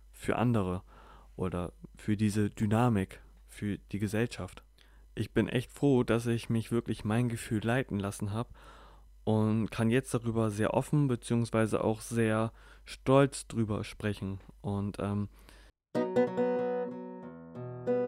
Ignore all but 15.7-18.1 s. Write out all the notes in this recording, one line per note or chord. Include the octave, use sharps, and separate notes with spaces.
F#3 B3 D#4
B3
F#3
B3
F#3
F#3
E2
B2
G3 B3